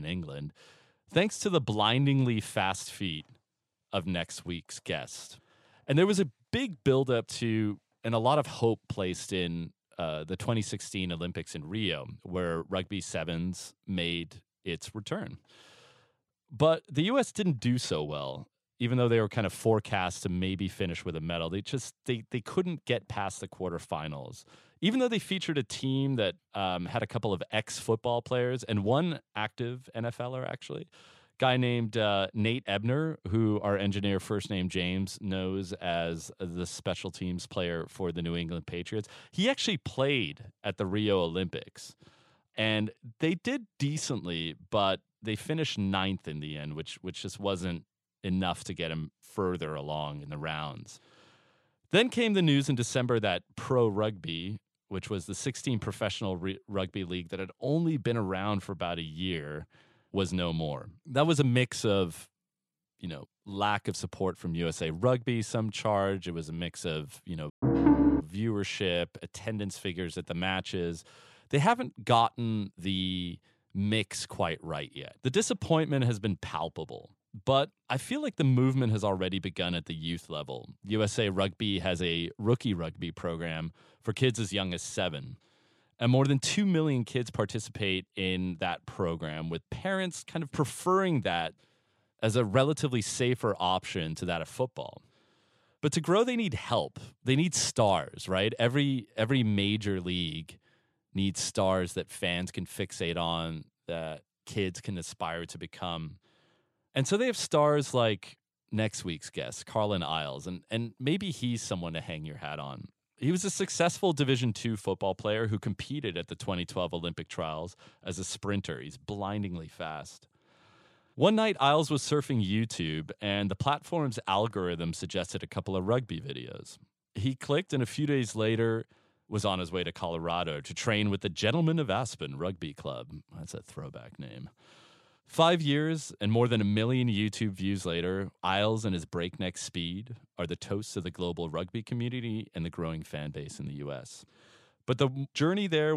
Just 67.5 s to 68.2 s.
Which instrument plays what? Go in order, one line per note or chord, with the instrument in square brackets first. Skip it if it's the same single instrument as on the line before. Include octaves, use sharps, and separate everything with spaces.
[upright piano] C#2 C#3 E3 A#3
[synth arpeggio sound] D4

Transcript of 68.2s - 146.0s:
viewership, attendance figures at the matches. They haven't gotten the mix quite right yet. The disappointment has been palpable. But I feel like the movement has already begun at the youth level. USA Rugby has a rookie rugby program for kids as young as seven. And more than 2 million kids participate in that program, with parents kind of preferring that as a relatively safer option to that of football. But to grow, they need help. They need stars, right? Every every major league needs stars that fans can fixate on, that kids can aspire to become. And so they have stars like next week's guest, Carlin Isles, and and maybe he's someone to hang your hat on. He was a successful Division II football player who competed at the 2012 Olympic trials as a sprinter. He's blindingly fast. One night, Isles was surfing YouTube, and the platform's algorithm suggested a couple of rugby videos. He clicked, and a few days later, was on his way to Colorado to train with the Gentlemen of Aspen Rugby Club. That's a throwback name. Five years and more than a million YouTube views later, Isles and his breakneck speed are the toasts of the global rugby community and the growing fan base in the US. But the journey there